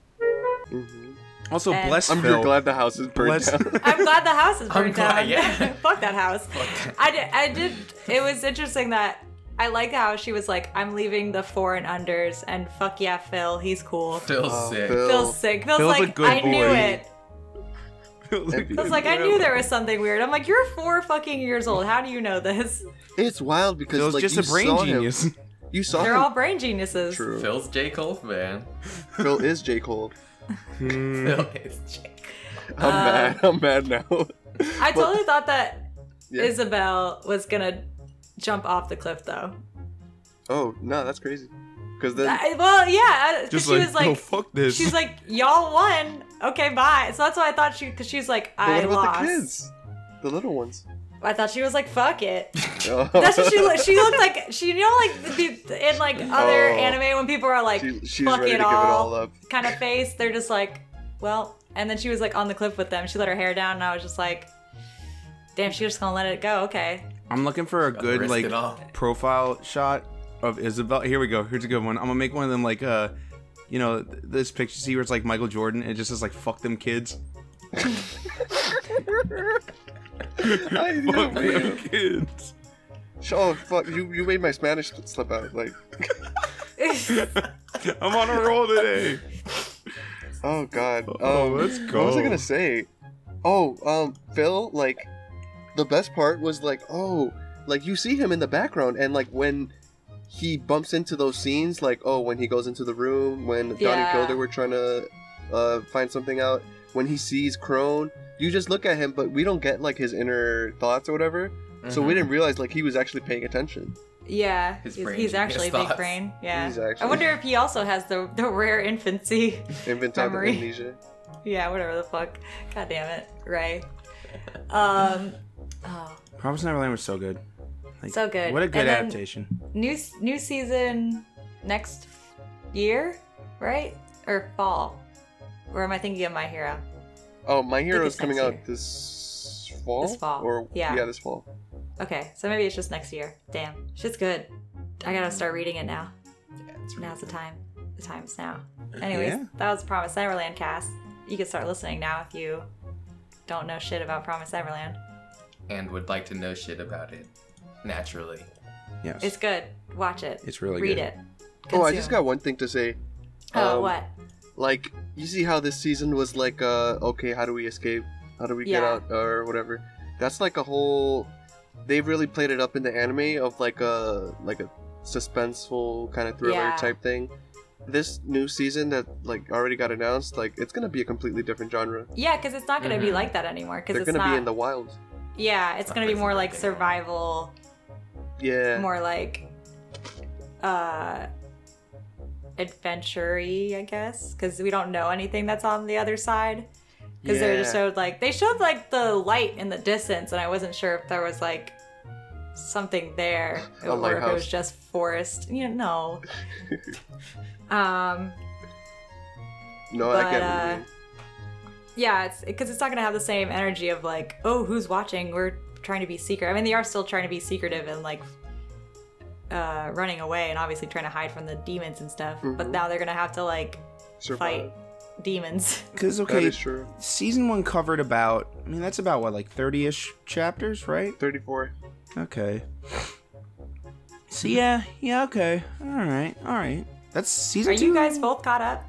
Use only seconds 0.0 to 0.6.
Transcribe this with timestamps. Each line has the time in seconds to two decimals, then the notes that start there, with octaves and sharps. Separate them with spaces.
0.21 C#3 A#4
0.43 B4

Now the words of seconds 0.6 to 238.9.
hmm also And- bless I'm Phil glad the house is burnt Bless- down. I'm glad the house is I'm burnt glad, down. yeah. Fuck that house. I did. I did. It was interesting that I like how she was like, "I'm leaving the four and unders," and fuck yeah, Phil, he's cool. Phil's Oh, sick. Phil. Phil's sick. Phil's, Phil's a like, good I knew boy." it. Phil's like, I knew there was something weird. I'm like, you're four fucking years old. How do you know this? It's wild because Phil's like, just you a brain saw him- You saw They're him. all brain geniuses. True. Phil's J. Cole man. Phil is J Cole. Hmm. Phil is J. I'm Uh, mad. I'm mad now. I totally thought that Yeah. Isabel was gonna jump off the cliff, though. oh no, that's crazy. Because then I, well, yeah, 'cause just she like, was like, no fuck this she's like, y'all won. Okay, bye. So that's why I thought she, because she's like, but I what about lost. the kids? The little ones. I thought she was like, fuck it. Oh. That's what she looked. She looked like she, you know, like the, in like other Oh. anime when people are like, She- she's fuck ready it to give it all, all up. kind of face. They're just like, well. And then she was like on the cliff with them. She let her hair down, and I was just like, damn, she just gonna let it go. Okay. I'm looking for a Gotta good like profile shot of Isabel. Here we go. Here's a good one. I'm gonna make one of them like uh, you know, th- this picture see where it's like Michael Jordan. and It just says like "fuck them kids." I know, Fuck man. them kids. Oh fuck! You you made my Spanish slip out. Like I'm on a roll today. oh god. Oh, Um, let's go. What was I gonna say? Oh, um, Phil. Like the best part was like, oh, like you see him in the background, and like when he bumps into those scenes, like oh, when he goes into the room, when Donnie Yeah. and Gilda were trying to uh, find something out, when he sees Krone, you just look at him, but we don't get like his inner thoughts or whatever. So we Mhm. didn't realize like he was actually paying attention. Yeah, His he's, brain he's genius actually big thoughts. brain. Yeah. He's I wonder if he also has the the rare infancy. Inventado Memory. amnesia. yeah, whatever the fuck. God damn it, Ray. Um, oh, Promise Neverland was so good. Like, So good. What a good And adaptation. new new season next year, right? Or fall? Or am I thinking of My Hero? Oh, My Hero is coming next out year. this fall. This fall, Or yeah. yeah, this fall. Okay, so maybe it's just next year. Damn, shit's good. I gotta start reading it now. Yeah, it's really Now's the time. The time's now. Anyways, Yeah. that was Promise Neverland cast. You can start listening now if you don't know shit about Promise Neverland. And would like to know shit about it naturally. Yes. It's good. Watch it. It's really Read good. it. Oh, I just got one thing to say. Oh, um, what? Like, you see how this season was like, uh, okay, how do we escape? How do we get out or whatever? That's like a whole they've really played it up in the anime of like a like a suspenseful kind of thriller Yeah. type thing. This new season that like already got announced, like it's gonna be a completely different genre. Yeah, because it's not going to be like that anymore. Because They're it's gonna not. be in the wild. Yeah, it's going to be more like like- survival, Yeah. more like uh adventure-y, I guess. Because we don't know anything that's on the other side. Because they just showed like they showed like the light in the distance, and I wasn't sure if there was like something there A or if it was just forest. You know, um. no, but, I get what uh, you mean. Yeah, it's because it's not gonna have the same energy of like, oh, who's watching? We're trying to be secret. I mean, they are still trying to be secretive and like uh, running away and obviously trying to hide from the demons and stuff. But Mhm. now they're gonna have to like Survive. fight demons. Because okay, is true. season one covered about. I mean, that's about what like thirty-ish chapters, right? Thirty-four. Okay. So yeah, yeah, okay, all right, all right. That's season Are two. you guys both caught up?